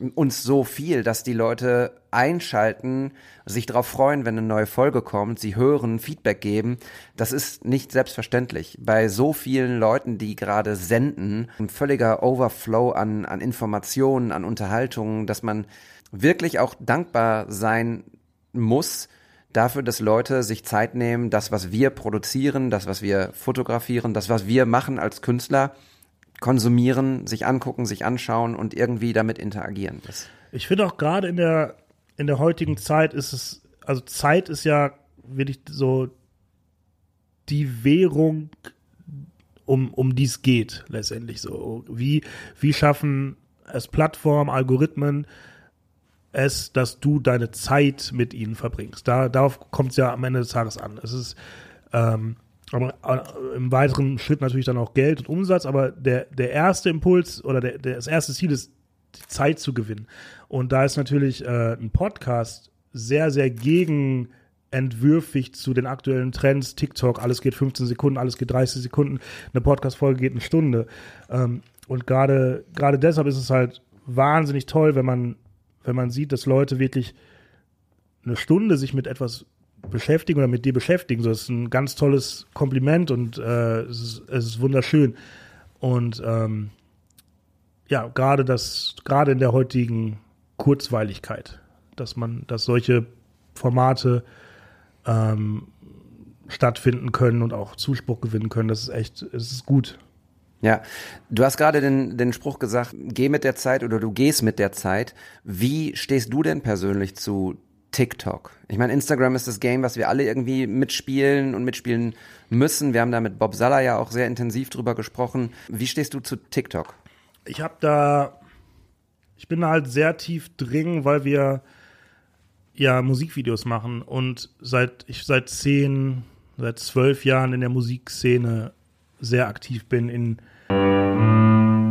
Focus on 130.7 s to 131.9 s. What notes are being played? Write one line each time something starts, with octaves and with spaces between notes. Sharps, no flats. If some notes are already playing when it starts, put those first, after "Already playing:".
Already playing: G2
A2